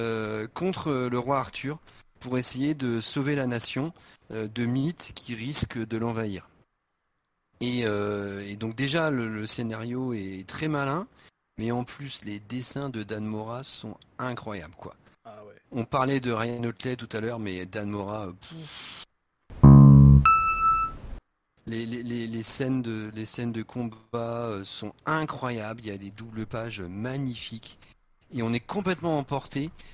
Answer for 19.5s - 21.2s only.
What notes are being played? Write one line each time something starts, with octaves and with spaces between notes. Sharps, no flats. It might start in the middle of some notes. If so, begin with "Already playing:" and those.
C#2
E6